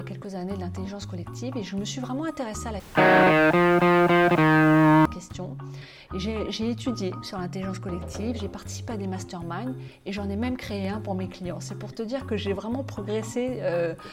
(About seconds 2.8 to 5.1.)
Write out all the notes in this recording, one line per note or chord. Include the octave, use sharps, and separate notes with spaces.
D#3 F#3
D#3
F3
F3
F3
F3
D#3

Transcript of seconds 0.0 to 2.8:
y a quelques années de l'intelligence collective, et je me suis vraiment intéressée à la